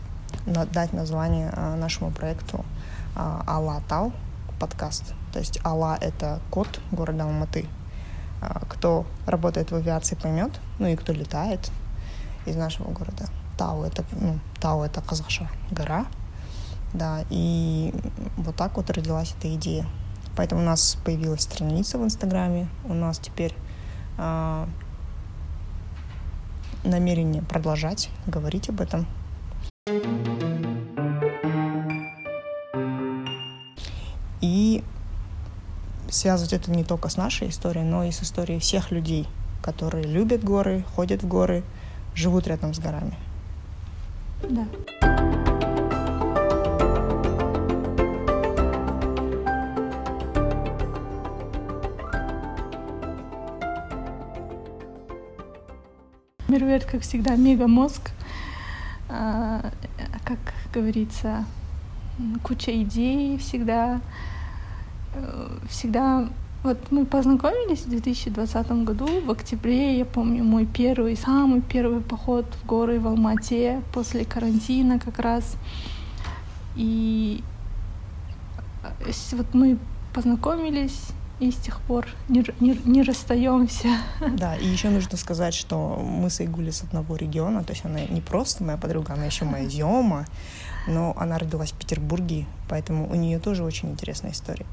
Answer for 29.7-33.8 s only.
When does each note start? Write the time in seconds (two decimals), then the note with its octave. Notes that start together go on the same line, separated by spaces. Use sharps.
29.87 G#3
30.03 A#2
30.25 A#2
30.40 E3
30.63 A#2
30.97 D3
31.22 A4
31.43 D#3
31.74 D#3
31.90 D7
32.25 D5
32.74 C3
32.98 C3
33.26 F7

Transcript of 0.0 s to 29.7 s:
дать название а, нашему проекту Алла подкаст. То есть Алла— это код города Алматы. А, Кто работает в авиации, поймет, ну и кто летает из нашего города. Тау— это, ну, Тау— это казахша, гора. Да, и вот так вот родилась эта идея. Поэтому у нас появилась страница в Инстаграме. У нас теперь а, намерение продолжать говорить об этом